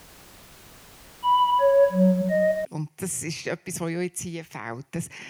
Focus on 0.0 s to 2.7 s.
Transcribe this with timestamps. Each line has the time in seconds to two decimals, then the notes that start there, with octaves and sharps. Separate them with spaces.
1.23 B5
1.60 C#5
1.92 F#3
2.30 D#5